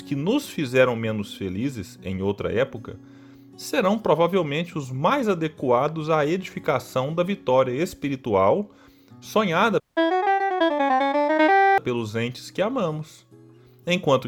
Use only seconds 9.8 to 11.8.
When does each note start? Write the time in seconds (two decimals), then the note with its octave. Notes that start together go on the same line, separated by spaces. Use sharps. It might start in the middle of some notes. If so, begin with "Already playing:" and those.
9.97 E4
10.11 F#4
10.22 G#4
10.26 G4
10.40 G4
10.50 F#4
10.60 E4
10.70 D4
10.79 C#4
10.90 C4
11.00 C#4
11.14 D4
11.29 D#4
11.39 D#4
11.48 G4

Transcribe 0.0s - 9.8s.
que nos fizeram menos felizes em outra época serão provavelmente os mais adequados à edificação da vitória espiritual sonhada